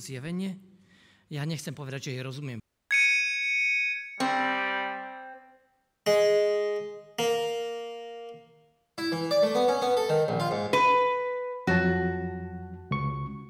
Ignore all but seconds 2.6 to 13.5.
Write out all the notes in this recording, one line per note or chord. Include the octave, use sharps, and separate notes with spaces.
G#6 C#7 D#7
G3 C4
G#3
A#3
E4
E3
D5
A3
B3
C#4
B3
A4
D#3
A#1
F4
G#2
B4
F2 F#3 F#4 A5
C#2 C#6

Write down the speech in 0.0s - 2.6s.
Zjevenie, ja nechcem povedať, že jej rozumiem,